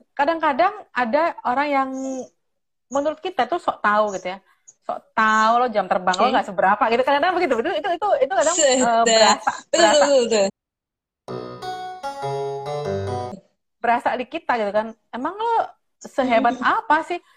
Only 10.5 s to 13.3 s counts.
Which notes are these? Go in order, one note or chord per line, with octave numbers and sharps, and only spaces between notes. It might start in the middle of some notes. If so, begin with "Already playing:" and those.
B1
F#4
C#4
C#3
D3
G2
B2